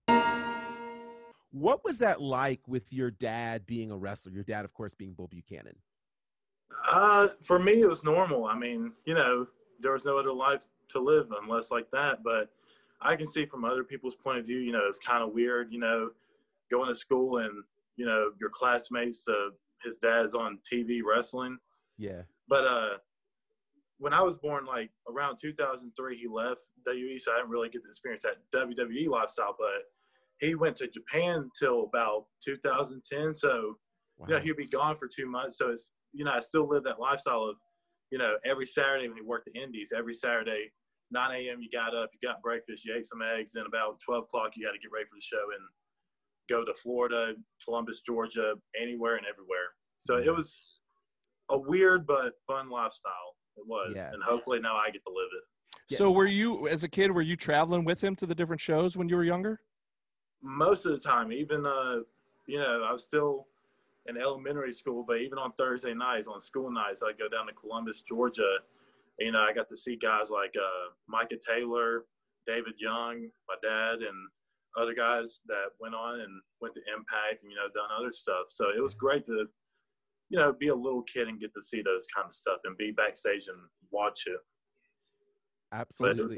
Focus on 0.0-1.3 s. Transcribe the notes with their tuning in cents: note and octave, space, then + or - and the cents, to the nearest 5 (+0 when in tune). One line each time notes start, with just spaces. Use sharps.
A#3 +10 E5 -20 A#5 +5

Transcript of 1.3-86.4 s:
What was that like with your dad being a wrestler? Your dad, of course, being Bull Buchanan. Uh, for me, it was normal. I mean, you know, there was no other life to live unless like that. But I can see from other people's point of view, you know, it's kind of weird, you know, going to school and you know your classmates, uh, his dad's on TV wrestling. Yeah. But uh, when I was born, like around 2003, he left WWE, so I didn't really get to experience that WWE lifestyle. But he went to Japan till about 2010, so you know he'd be gone for two months. So it's you know I still live that lifestyle of you know every Saturday when he worked the Indies, every Saturday 9 a.m. you got up, you got breakfast, you ate some eggs, and about 12 o'clock you got to get ready for the show and go to Florida, Columbus, Georgia, anywhere and everywhere. So it was a weird but fun lifestyle. It was, Yeah. and hopefully now I get to live it. Yeah. So, were you, as a kid, were you traveling with him to the different shows when you were younger? Most of the time, even uh, you know, I was still in elementary school, but even on Thursday nights, on school nights, I go down to Columbus, Georgia. You know, I got to see guys like uh, Micah Taylor, David Young, my dad, and other guys that went on and went to Impact and you know done other stuff. So it was great to, you know, be a little kid and get to see those kind of stuff and be backstage and watch it. But it, Absolutely.